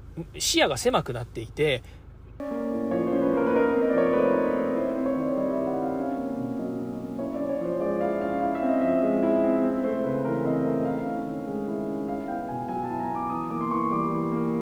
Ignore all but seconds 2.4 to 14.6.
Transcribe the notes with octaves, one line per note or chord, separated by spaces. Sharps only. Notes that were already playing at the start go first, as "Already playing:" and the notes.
Already playing: C#4 D5
A#3
A2
F3 C#5
C5
C#4
B4
A#3 A#4
B4
D#4 A#4
C4
D#5
D5
F3 C#5
C5
A3 B4
D#4
C4
E4 C5
C5
C4
C#5
D#3 D5
G3 D#5
E5
E4
F#5
C4
F5
C#4
A#3
B2
F#3 D#5
C#4
A#3
E4 C#5
C#4 D5
C#5
F3 C5
G#3 D5
E4 F5
C#4 F5
E4 F5
E5
C4
D#5
F3 E5
G#3
E4
C4
C4
A3 C5
C#3 B4
E3 A#4
C4 D#5
A3 E5
E4 F5
C#4
D#3
G#3
E4
C#4
E4 F5
B3 G5
B2 G#5
F#3 G#5
A5
E4
A#5
B3 D6
E3 D#6
A#3 D6
C6
E3 C#6
G3 D6
E3
A#3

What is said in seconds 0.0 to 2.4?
う視野が狭くなっていて、